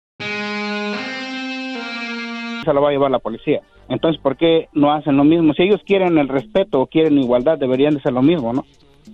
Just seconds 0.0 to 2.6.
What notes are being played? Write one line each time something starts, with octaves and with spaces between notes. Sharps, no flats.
G#3
A#3
C4
A#3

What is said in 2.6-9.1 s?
se lo va a llevar la policía. Entonces, ¿por qué no hacen lo mismo? Si ellos quieren el respeto o quieren igualdad, deberían de ser lo mismo, ¿no?